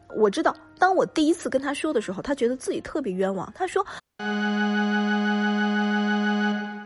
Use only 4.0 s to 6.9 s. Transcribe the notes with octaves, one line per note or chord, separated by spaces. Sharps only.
G#3 F#5